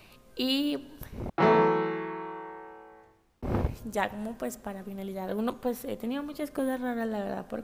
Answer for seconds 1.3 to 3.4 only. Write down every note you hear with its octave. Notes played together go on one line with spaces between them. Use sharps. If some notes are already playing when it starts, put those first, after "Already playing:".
E3 F#3 A3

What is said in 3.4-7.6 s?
ya como pues para finalizar, uno pues he tenido muchas cosas raras la verdad por